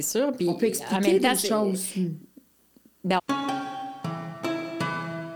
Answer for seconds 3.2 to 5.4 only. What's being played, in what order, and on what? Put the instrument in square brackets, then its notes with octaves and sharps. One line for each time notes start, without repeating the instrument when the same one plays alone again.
[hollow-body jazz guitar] C#4
G5
E3
E4
E3